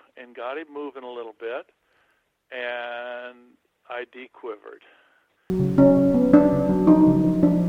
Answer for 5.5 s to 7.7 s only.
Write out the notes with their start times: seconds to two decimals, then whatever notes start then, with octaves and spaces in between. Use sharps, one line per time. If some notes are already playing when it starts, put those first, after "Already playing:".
Already playing: F#3
5.59 C#3
5.78 C#3 C#4
5.97 C#3
6.14 B3
6.33 F#3 D4
6.52 C#3
6.69 F#3
6.87 F3 D#4
7.07 C#3
7.24 F3
7.43 F3 D4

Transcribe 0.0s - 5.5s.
and got him moving a little bit, and I dequivered,